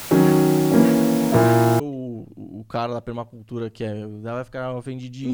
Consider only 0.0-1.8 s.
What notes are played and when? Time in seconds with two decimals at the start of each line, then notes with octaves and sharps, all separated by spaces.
0.11 D#3 F#3 C#4
0.72 E3 A#3 C#4
1.32 A#2 A#3 E4